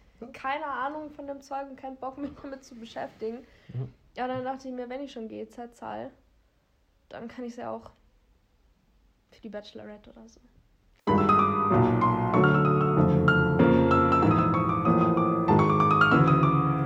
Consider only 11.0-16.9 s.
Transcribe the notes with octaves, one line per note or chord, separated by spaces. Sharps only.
G#1 G2 D#3 G#3 B5
E6
D#6
D6
B1 A#2 F#3
C6
D2 D3 F#3 A3 C#6
F6
E6
D#6
E6
F#1 F2 D3 F3 A3
F6
F2 C#3 F3 A#3
E6
E6
A#1 G#2 E3 E6
D#6
E6
C#6
D6
A1 A2 F3 A#3 D#6
D#6
D6
G#1 G#2 D#3 G#3 A5
C#6
D6
D6
D#6
F6
D2 C#3 E3 E6
D#6
D6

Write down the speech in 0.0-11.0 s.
Ja, ja. Keine Ahnung von dem Zeug und keinen Bock, mich damit zu beschäftigen. Ja. Ja, dann dachte ich mir, wenn ich schon GZ zahle, dann kann ich es ja auch für die Bachelorette oder so.